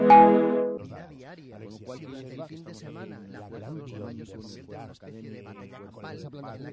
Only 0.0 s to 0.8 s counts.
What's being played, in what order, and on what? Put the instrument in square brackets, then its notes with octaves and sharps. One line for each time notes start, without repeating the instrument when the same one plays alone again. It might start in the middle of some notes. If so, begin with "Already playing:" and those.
Already playing: [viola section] E3 G#3 B3
[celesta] G#5